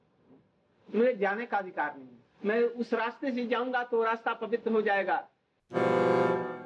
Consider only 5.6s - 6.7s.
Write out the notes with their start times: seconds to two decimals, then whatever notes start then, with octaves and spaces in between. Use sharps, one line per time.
5.73 G#2 B2 E3 F3 G3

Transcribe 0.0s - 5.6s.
मुझे जाने का अधिकार नहीं मैं उस रास्ते से जाऊँगा तो रास्ता पवित्र हो जाएगा।